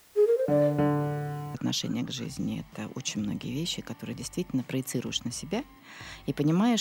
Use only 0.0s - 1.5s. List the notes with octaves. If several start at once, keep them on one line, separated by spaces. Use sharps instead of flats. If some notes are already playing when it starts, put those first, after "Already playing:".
G#4
A#4
C5
D3 D5
D3